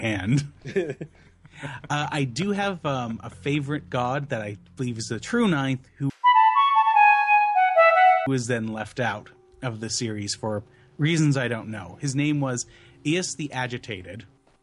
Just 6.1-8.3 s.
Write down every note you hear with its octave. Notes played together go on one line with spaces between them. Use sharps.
B5
A5
C#6
A5
A5
G#5
F#5
E5
F#5